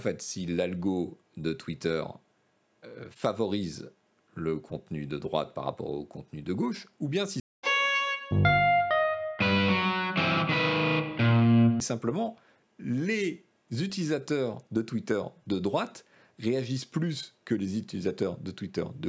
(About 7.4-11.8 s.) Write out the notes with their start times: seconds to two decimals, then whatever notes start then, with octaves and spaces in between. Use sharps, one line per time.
7.64 C#5
8.31 G1
8.45 F5
8.91 D#5
9.40 G2 B4
9.68 F#3
10.17 E3 C4
10.49 D#3 B4
11.19 A#2